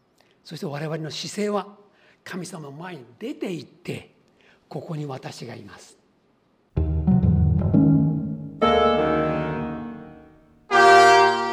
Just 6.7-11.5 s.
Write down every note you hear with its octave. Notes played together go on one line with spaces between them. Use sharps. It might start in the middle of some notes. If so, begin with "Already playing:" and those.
D#2
C3 F#3
E2 G#2 D3 D#3
E1 B1 G2
D#3 G#3 A3 C#4
D2 G#3 A#3 D4 A4 D#5
F#2 D3 D#3
A#2 A#3 G4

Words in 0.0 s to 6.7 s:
そして我々の姿勢は神様前に出て行ってここに私がいます